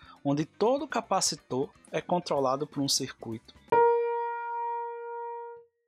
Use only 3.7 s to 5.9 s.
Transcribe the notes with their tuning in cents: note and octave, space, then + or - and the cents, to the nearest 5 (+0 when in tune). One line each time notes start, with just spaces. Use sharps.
A#4 +15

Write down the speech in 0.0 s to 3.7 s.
onde todo capacitor é controlado por um circuito,